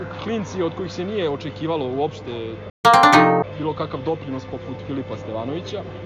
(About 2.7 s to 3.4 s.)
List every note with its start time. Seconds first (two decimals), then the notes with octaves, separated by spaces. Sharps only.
2.85 A#3
2.93 C4
3.03 D4
3.12 C3 F3 A3 D#4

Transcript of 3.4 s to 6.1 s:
bilo kakav doprinos poput Filipa Stevanovića.